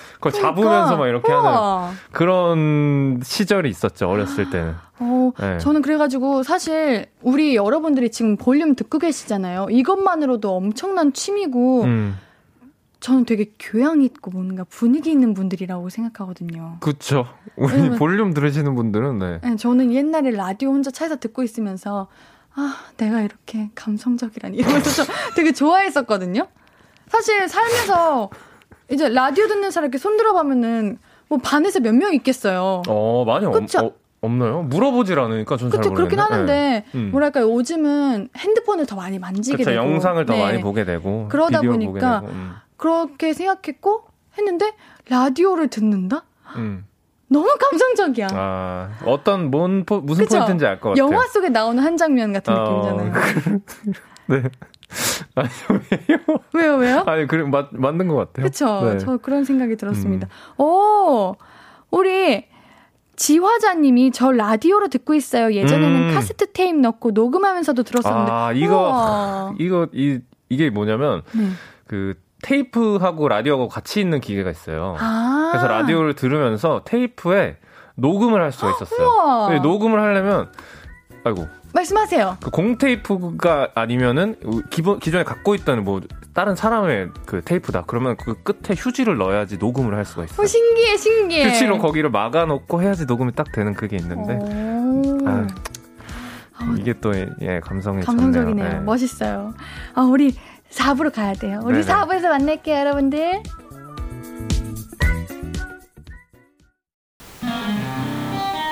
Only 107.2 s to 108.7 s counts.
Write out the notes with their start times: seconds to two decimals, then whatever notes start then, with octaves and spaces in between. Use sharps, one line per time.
107.43 B3 F5
107.61 G#3
107.77 C3
107.98 G2 C3
108.32 G4
108.54 D#4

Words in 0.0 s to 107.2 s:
그걸 그러니까. 잡으면서 막 이렇게 우와. 하는 그런 시절이 있었죠. 어렸을 때는. 어, 네. 저는 그래가지고 사실 우리 여러분들이 지금 볼륨 듣고 계시잖아요. 이것만으로도 엄청난 취미고 음. 저는 되게 교양 있고 뭔가 분위기 있는 분들이라고 생각하거든요. 그렇죠. 우리 볼륨 들으시는 분들은 네. 네. 저는 옛날에 라디오 혼자 차에서 듣고 있으면서 아 내가 이렇게 감성적이라니 이러면서 되게 좋아했었거든요. 사실 살면서 이제 라디오 듣는 사람 이렇게 손 들어보면은 뭐 반에서 몇 명 있겠어요. 어 많이 없, 어, 없나요? 물어보질 않으니까 저는 그쵸, 그렇긴 하는데 네. 음. 뭐랄까 요즘은 핸드폰을 더 많이 만지게 그쵸, 되고 영상을 더 네. 많이 보게 되고 그러다 보니까 음. 그렇게 생각했고 했는데 라디오를 듣는다? 음. 너무 감성적이야. 아, 어떤 뭔 포, 무슨 그쵸? 포인트인지 알 것 같아요. 영화 속에 나오는 한 장면 같은 어, 느낌이잖아요. 네. 아니, 왜요? 왜요, 왜요? 아니, 그래, 맞, 맞는 것 같아요. 그쵸. 네. 저 그런 생각이 들었습니다. 음. 오, 우리, 지화자님이 저 라디오로 듣고 있어요. 예전에는 음. 카세트 테이프 넣고 녹음하면서도 들었었는데. 아, 이거, 우와. 이거, 이, 이게 뭐냐면, 네. 그, 테이프하고 라디오하고 같이 있는 기계가 있어요. 아~ 그래서 라디오를 들으면서 테이프에 녹음을 할 수가 있었어요. 녹음을 하려면 아이고 말씀하세요. 그 공테이프가 아니면은 기본 기존에 갖고 있던 뭐 다른 사람의 그 테이프다. 그러면 그 끝에 휴지를 넣어야지 녹음을 할 수가 있어요. 어, 신기해, 신기해. 휴지로 거기를 막아놓고 해야지 녹음이 딱 되는 그게 있는데. 아, 이게 또, 예, 감성이 감성적이네요. 네. 멋있어요. 아, 우리 4부로 가야 돼요. 우리 네네. 4부에서 만날게요, 여러분들.